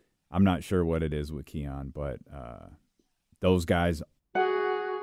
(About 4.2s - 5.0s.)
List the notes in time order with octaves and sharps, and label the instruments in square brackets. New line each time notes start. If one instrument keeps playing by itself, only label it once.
[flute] F#4 [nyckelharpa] G#4 [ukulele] F#5